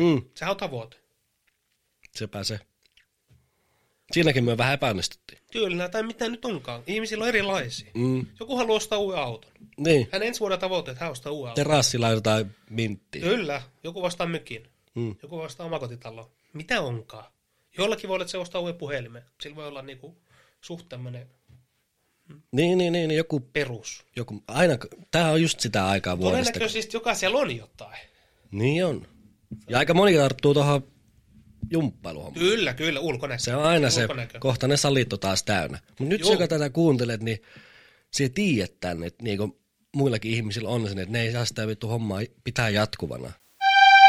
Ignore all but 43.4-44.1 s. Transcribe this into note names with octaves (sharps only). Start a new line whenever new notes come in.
G5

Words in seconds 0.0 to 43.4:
Mm. Sehän on tavoite. Sepä se. Siinäkin me vähän epäonnistuttiin. Kyllä, tai mitä nyt onkaan. Ihmisillä on erilaisia. Mm. Joku haluaa ostaa uuden auton. Niin. Hän ensi vuoden tavoite, että hän ostaa uuden auton. Terassilla jotain minttiä. Kyllä. Joku vastaa mykin. Mm. Joku vastaa omakotitalo. Mitä onkaan? Jollakin voi olla, että se ostaa uuden puhelimen. Sillä voi olla niinku suht tämmöinen niin, niin, niin, joku perus. Joku, aina, tämä on just sitä aikaa vuodesta. Todennäköisesti jokaisella on jotain. Niin on. Ja aika moni tarttuu tuohon jumppailuhommaan. Kyllä, kyllä, ulkonäkö. Se on aina ulkonäkö. se, kohta ne salit on taas täynnä. Mutta nyt kun tätä kuuntelet, niin se tiedät tänne, että niinku muillakin ihmisillä on sen, että ne ei saa sitä vittu hommaa pitää jatkuvana.